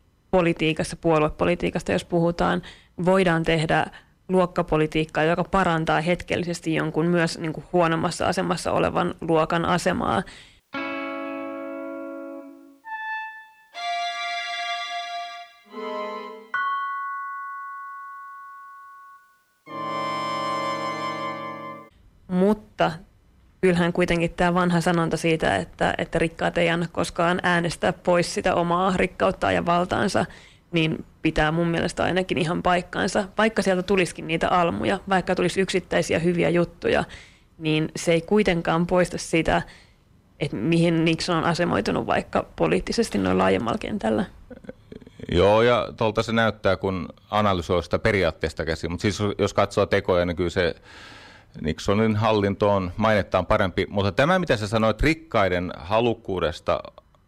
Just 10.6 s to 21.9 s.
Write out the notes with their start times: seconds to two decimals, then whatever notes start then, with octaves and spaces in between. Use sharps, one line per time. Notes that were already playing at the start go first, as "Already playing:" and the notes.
10.74 C#4 E4
12.86 A5
13.75 F5 D6 G#6 B6
15.72 G#3 B3 A4 D#5 B5 C6
16.54 C#6 F#6 B6
19.68 A2 D#3 C#4 C#5 D5 C6